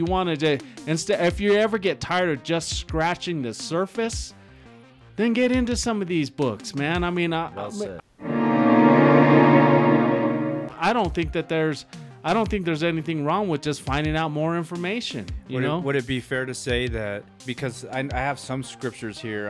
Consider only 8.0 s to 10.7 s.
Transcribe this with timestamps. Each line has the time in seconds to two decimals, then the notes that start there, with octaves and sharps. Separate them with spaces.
8.21 B2 D3 A#3 C#4 D#4 F4